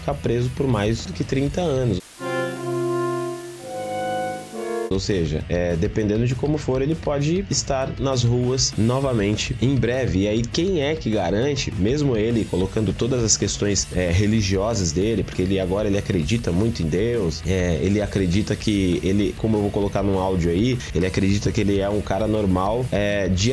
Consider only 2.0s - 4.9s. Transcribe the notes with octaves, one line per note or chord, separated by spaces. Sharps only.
C3 F#3 C4 F4
C3 E4 F4
G#1 A2 C5 F#5
A3 F4 A#4 C#5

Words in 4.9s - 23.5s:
Ou seja, é, dependendo de como for, ele pode estar nas ruas novamente em breve. E aí, quem é que garante, mesmo ele colocando todas as questões é, religiosas dele, porque ele agora ele acredita muito em Deus, é, ele acredita que ele, como eu vou colocar no áudio aí, ele acredita que ele é um cara normal é, de